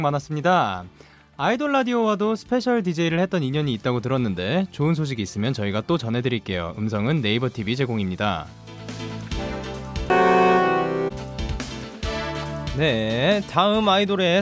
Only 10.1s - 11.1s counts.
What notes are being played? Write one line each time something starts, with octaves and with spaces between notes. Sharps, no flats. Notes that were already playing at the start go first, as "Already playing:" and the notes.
Already playing: C3 F#3 A3 F#4
C3 E3 G3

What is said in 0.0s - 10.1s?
많았습니다. 아이돌 라디오와도 special DJ를 했던 인연이 있다고 들었는데 좋은 소식이 있으면 저희가 또 전해드릴게요. 음성은 네이버 TV 제공입니다.